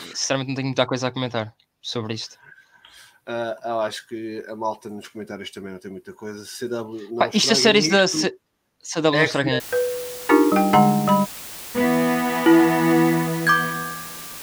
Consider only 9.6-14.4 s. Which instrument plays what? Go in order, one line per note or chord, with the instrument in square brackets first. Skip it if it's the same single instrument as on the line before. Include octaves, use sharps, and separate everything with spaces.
[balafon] B4
D4 D#4 F4 G4 A#4
G3 G5
D3 G#3 F#5 A#5 C6
G3 B5
[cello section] E3 B3
[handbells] E4
D6 G6 G#6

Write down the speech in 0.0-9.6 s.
sinceramente não tenho muita coisa a comentar sobre isto. Uh, eu acho que a malta nos comentários também não tem muita coisa. CW não isto é séries da C... CW não estragam